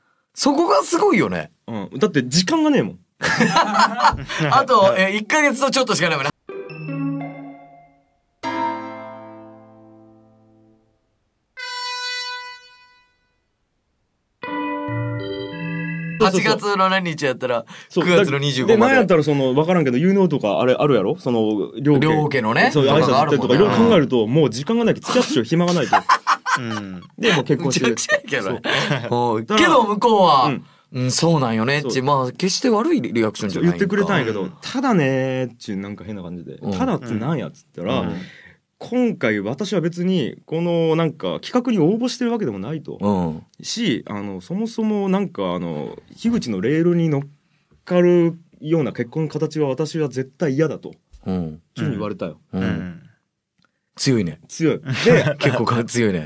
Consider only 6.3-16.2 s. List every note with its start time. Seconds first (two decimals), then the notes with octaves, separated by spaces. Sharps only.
6.49 G4 B4
6.70 D#3 E7
6.88 C#4
7.21 F5
8.43 A2 C4 E4 A#5
11.58 B4
14.43 D4 B4
14.88 A#2
15.20 G4
15.52 E3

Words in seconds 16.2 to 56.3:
8そうそうそう。月の何日やったら、そう。9月の25で、なんや。ったらその、わからんけど、有能とか、あれ、あるやろ？その、両家。両家のね。そう、挨拶ったりとか、いろいろ考えると、もう時間がないけど、付き合ってしよう暇がないと。で、もう結婚してむちゃくちゃやけどね。けど向こうは、うん。うん、そうなんよねっそう。ち、まあ、決して悪いリアクションじゃない言ってくれたんやけど、うんただねーっちゅうなんか変な感じで、うん。ただってなんやっつったら、うん今回私は別にこのなんか企画に応募してるわけでもないと、うん。しあのそもそもなんかあの樋口のレールに乗っかるような結婚の形は私は絶対嫌だとうん。いうふうに言われたよ、うん。強いね。強い で結構か強いね。